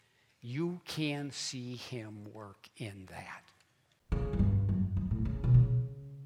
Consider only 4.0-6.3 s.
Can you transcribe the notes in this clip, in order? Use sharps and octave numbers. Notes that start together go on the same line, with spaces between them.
C#3
F#2
G2
F#2
F#2
A2
C#3
B2
C#3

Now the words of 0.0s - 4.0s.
You can see him work in that.